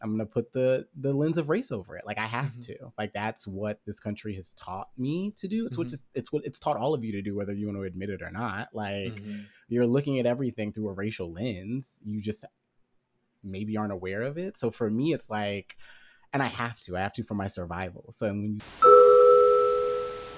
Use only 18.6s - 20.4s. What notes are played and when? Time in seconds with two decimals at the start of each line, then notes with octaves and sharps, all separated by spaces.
18.82 G#4 B4 E6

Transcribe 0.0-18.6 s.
I'm going to put the, the lens of race over it. Like, I have Mhm. to. Like, that's what this country has taught me to do. It's what Mhm. it's, it's what it's taught all of you to do, whether you want to admit it or not. Like, Mhm. you're looking at everything through a racial lens. You just maybe aren't aware of it. So for me, it's like, and I have to, I have to for my survival. So when you